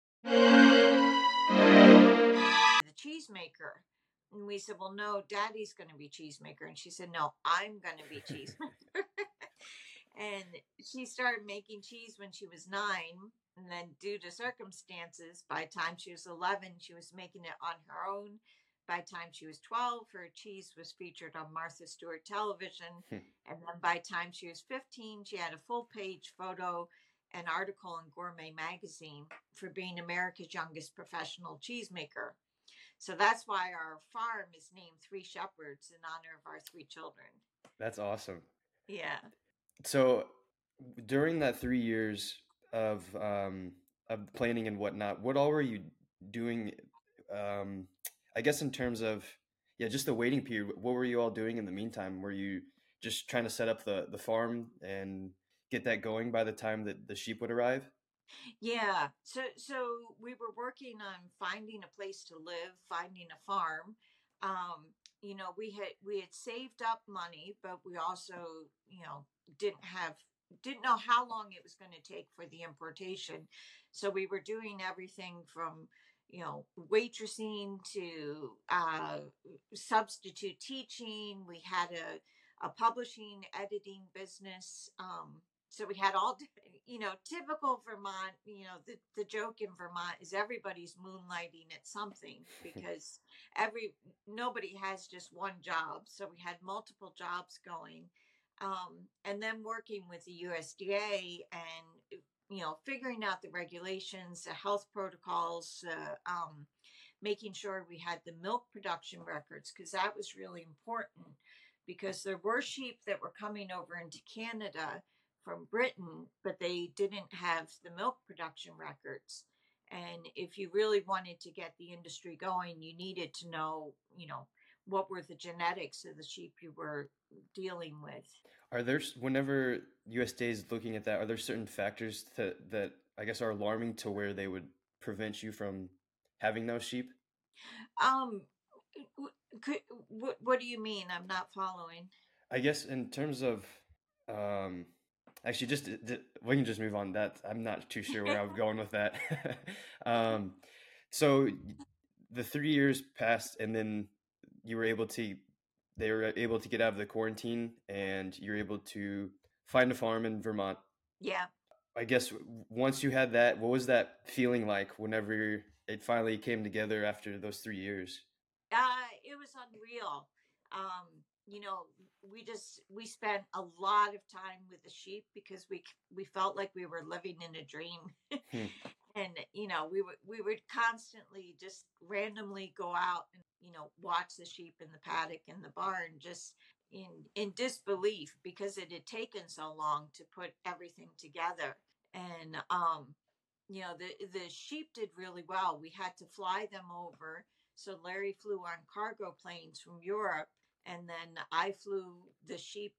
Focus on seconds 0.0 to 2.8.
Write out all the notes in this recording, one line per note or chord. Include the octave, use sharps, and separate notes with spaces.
A#3 C#4 C5 F#6 G6
B5
G3 A#3 D4 E4 C5 D#5
A#3
A5 B5 D6 D#6 G#6 B6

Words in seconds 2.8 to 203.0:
the cheesemaker. And we said, Well, no, daddy's going to be cheesemaker. And she said, No, I'm going to be cheesemaker. and she started making cheese when she was nine. And then, due to circumstances, by the time she was 11, she was making it on her own. By the time she was 12, her cheese was featured on Martha Stewart television. Hmm. and then by the time she was 15, she had a full page photo and article in Gourmet magazine for being America's youngest professional cheesemaker. So that's why our farm is named Three Shepherds in honor of our three children. That's awesome. Yeah. So during that three years of um, of planning and whatnot, what all were you doing? Um, I guess in terms of yeah, just the waiting period. What were you all doing in the meantime? Were you just trying to set up the the farm and get that going by the time that the sheep would arrive? Yeah. So so we were working on finding a place to live, finding a farm. Um, you know, we had we had saved up money, but we also, you know, didn't have didn't know how long it was going to take for the importation. So we were doing everything from you know waitressing to uh, substitute teaching. We had a a publishing editing business. Um, so we had all you know typical vermont you know the, the joke in vermont is everybody's moonlighting at something because every nobody has just one job so we had multiple jobs going um, and then working with the usda and you know figuring out the regulations the health protocols uh, um, making sure we had the milk production records because that was really important because there were sheep that were coming over into canada from Britain, but they didn't have the milk production records. And if you really wanted to get the industry going, you needed to know, you know, what were the genetics of the sheep you were dealing with. Are there, whenever USDA is looking at that, are there certain factors that, that I guess are alarming to where they would prevent you from having those sheep? Um, could, what, what do you mean? I'm not following. I guess in terms of, um, actually just we can just move on. That i'm not too sure where i'm going with that. Um, so the three years passed and then you were able to they were able to get out of the quarantine and you're able to find a farm in vermont. Yeah. I guess once you had that what was that feeling like whenever it finally came together after those three years? Uh it was unreal. Um you know we just we spent a lot of time with the sheep because we we felt like we were living in a dream. Hmm. and you know we would we would constantly just randomly go out and you know watch the sheep in the paddock in the barn just in in disbelief because it had taken so long to put everything together. And um you know the the sheep did really well. We had to fly them over. So larry flew on cargo planes from europe and then I flew the sheep